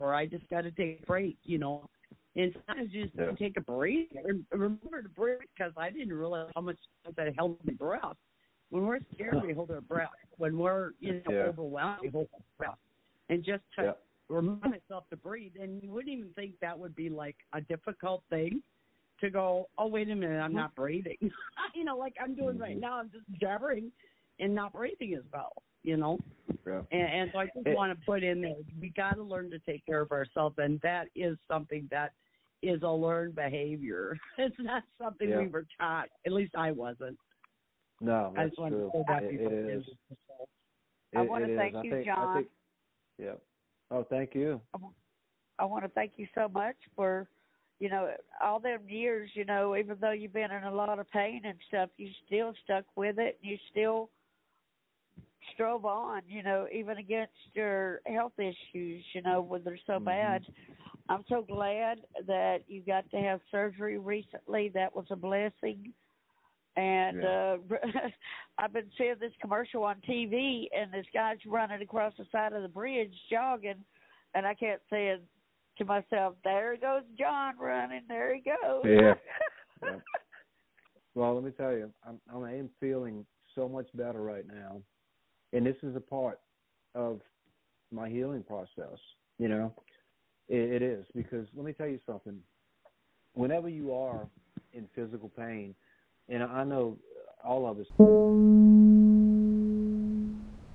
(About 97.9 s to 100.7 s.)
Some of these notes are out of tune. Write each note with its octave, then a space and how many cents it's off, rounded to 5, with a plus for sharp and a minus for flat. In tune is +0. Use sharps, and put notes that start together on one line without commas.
G#3 +40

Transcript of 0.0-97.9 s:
or I just got to take a break. You know, and sometimes you just Yeah. take a break. Remember to breathe because I didn't realize how much that held my breath. When we're scared, we hold our breath. When we're you know Yeah. overwhelmed, we hold our breath. And just to Yeah. Remind myself to breathe, and you wouldn't even think that would be like a difficult thing to go, oh, wait a minute, I'm not breathing. you know, like I'm doing right Mhm. now, I'm just jabbering and not breathing as well, you know. Yeah. And, and so I just It- want to put in there, we got to learn to take care of ourselves, and that is something that is a learned behavior. It's not something Yeah. we were taught. At least I wasn't. No, I that's just wanted true. to say that It- before it the is. end of the show. I wanna thank I you, think, I John. think, yeah. Oh, thank you. I want to thank you so much for, you know, all them years. You know, even though you've been in a lot of pain and stuff, you still stuck with it. You still strove on. You know, even against your health issues. You know, when they're so Mhm. bad. I'm so glad that you got to have surgery recently. That was a blessing. And Yeah. uh I've been seeing this commercial on TV, and this guy's running across the side of the bridge jogging, and I kept saying to myself, "There goes John running. There he goes." Yeah. Yeah. Well, let me tell you, I'm I am feeling so much better right now, and this is a part of my healing process. You know, it, it is because let me tell you something. Whenever you are in physical pain, and I know all of us